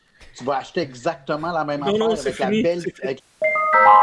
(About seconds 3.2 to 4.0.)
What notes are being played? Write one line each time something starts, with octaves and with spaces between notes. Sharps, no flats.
D#5 C7
D#6
C5 A#5 E6 G6 B6
G#5 B5 C6 D6